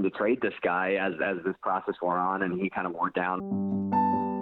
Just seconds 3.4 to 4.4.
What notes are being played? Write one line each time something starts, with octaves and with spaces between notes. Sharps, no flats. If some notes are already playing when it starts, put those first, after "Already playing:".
Already playing: G3
G2
G2
B3 A5
G3